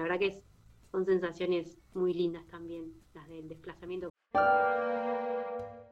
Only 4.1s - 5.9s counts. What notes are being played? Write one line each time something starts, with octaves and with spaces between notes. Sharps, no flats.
A#3 B4 D5 G5 F6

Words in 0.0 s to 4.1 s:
verdad que son sensaciones muy lindas también, las del desplazamiento